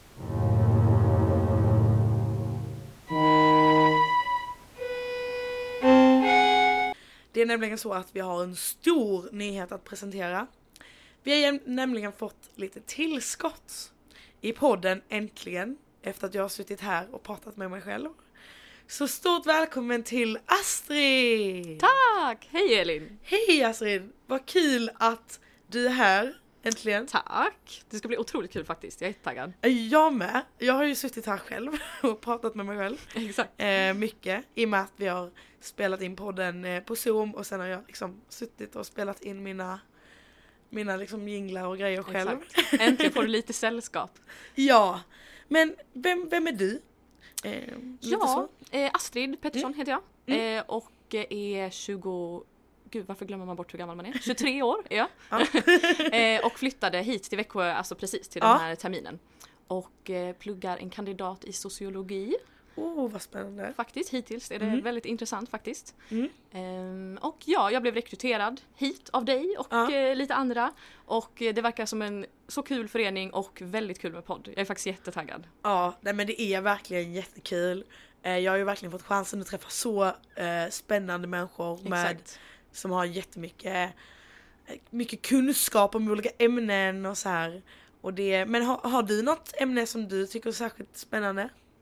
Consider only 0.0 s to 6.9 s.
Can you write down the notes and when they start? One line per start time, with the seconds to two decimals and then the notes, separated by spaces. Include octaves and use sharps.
0.17 F#1 D#2 A2
3.12 D#3 B5
4.78 B4
5.82 C4 A5
6.22 G#4 F#5